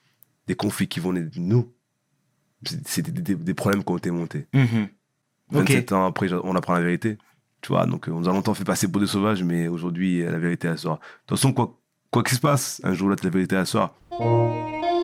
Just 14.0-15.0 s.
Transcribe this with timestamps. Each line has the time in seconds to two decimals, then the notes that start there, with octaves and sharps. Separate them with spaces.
14.11 F4
14.20 A#2 D#4
14.72 D#4
14.82 F4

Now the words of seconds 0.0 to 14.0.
des conflits qui venaient de nous. C'était des, problèmes qui ont été montés. Mhm. Ok. 27 ans après, on apprend la vérité. Tu vois, donc euh, on nous a longtemps fait passer pour des sauvages, mais aujourd'hui, euh, la vérité, elle sort. De toute façon, quoi quoi qu'il se passe, un jour la vérité, elle sort.